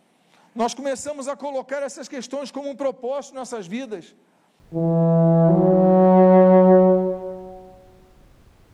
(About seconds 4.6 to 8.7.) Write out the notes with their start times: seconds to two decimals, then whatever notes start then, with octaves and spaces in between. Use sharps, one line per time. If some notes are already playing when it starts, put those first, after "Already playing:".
4.74 E3
5.49 F#3